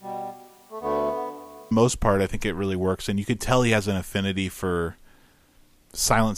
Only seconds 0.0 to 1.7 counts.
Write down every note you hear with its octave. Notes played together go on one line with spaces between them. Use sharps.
B2 G3
A3
D2 D3 A3 B3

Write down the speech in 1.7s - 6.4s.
most part, I think it really works, and you could tell he has an affinity for silent